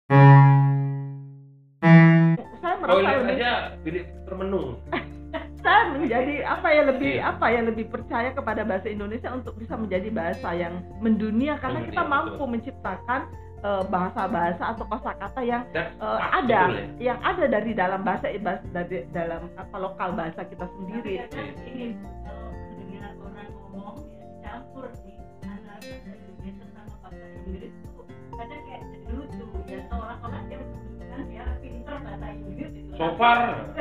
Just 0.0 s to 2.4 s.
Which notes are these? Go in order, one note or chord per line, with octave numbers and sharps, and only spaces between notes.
C#3
E3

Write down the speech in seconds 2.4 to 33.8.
saya merasa Toilet lebih aja bilik termenung. saya menjadi apa ya lebih Iya. apa ya lebih percaya kepada bahasa Indonesia untuk bisa menjadi bahasa yang mendunia karena Mendunia, kita mampu betul. menciptakan eh, bahasa-bahasa atau kosakata yang eh, pas ada ya. yang ada dari dalam bahasa bahasa- dari dalam apa lokal bahasa kita Tapi sendiri. kadang ini kalau mendengar orang ngomong ya campur So far,